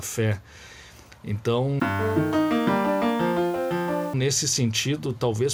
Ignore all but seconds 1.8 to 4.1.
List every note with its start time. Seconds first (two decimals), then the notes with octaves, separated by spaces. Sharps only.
1.82 G2
1.99 A3
2.16 D#3
2.33 D#4
2.51 A#3
2.67 G3
2.85 D4
3.02 A#3
3.19 F3
3.36 F4
3.54 C4
3.71 F3
3.88 D4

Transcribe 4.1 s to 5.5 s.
nesse sentido, talvez